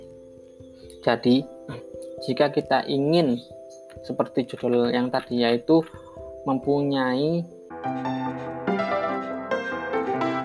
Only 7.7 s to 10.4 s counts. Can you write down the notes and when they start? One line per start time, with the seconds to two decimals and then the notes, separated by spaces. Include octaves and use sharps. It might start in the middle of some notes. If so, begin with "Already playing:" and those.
Already playing: E2
7.84 C3 G5
8.05 C3 A5
8.26 E2
8.46 E2
8.67 G3 F5
8.79 E5
8.88 E2 D5
9.03 E5
9.09 C4
9.31 F2
9.51 A#3 C5
9.72 E2
9.93 C4 A4
10.07 G4
10.14 C3
10.21 E4